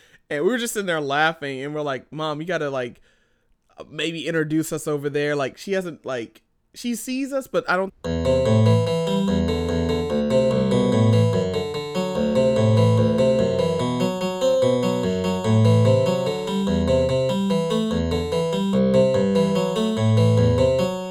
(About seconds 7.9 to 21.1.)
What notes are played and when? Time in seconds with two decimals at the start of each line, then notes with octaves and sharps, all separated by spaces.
8.05 E2
8.25 C3
8.46 A2
8.66 E3
8.87 E3
9.07 G3
9.28 E2
9.48 D3
9.69 E2
9.89 D3
10.10 D2
10.31 C3
10.51 C2
10.71 B2
10.92 A2
11.13 E3
11.33 F#2
11.54 D3
11.74 D3
11.95 F#3
12.15 D2
12.35 C3
12.56 A2
12.77 E3
12.98 D2
13.19 C3
13.39 F#2
13.59 E3
13.80 B2
14.00 F#3
14.21 F#3
14.41 C4
14.62 B2
14.83 F#3
15.04 F#2
15.24 F#3
15.45 A2
15.65 E3
15.85 C3
16.06 F#3
16.27 D3
16.47 G3
16.67 E2
16.88 C3
17.09 C3
17.29 G3
17.50 E3
17.70 A3
17.91 E2
18.11 D3
18.32 E3
18.53 G3
18.73 C2
18.94 C3
19.15 G2
19.35 E3
19.55 F#3
19.76 A3
19.97 A2
20.17 E3
20.38 E2
20.58 C3
20.79 F#3